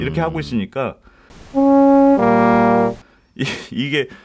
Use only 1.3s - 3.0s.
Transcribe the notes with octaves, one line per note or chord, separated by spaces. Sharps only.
C#4
A#2 G3 A#3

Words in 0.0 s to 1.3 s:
이렇게 하고 있으니까